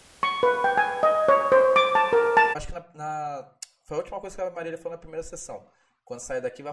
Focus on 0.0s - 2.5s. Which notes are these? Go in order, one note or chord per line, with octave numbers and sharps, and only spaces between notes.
C#6
B4
G5
G#5
D#5
C#5
C5
D6
A5
A#4
A5